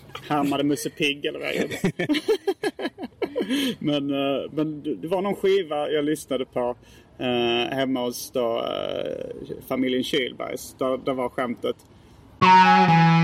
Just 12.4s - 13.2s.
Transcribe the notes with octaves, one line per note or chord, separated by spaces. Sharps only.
F#3 A#5 C#6
G#5
E3 G#5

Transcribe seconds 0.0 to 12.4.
härmade Musse Pigg eller vad jag. Men, eh, men det det var någon skiva jag lyssnade på eh, hemma hos då, eh, familjen Kylbergs. Där, där var skämtet.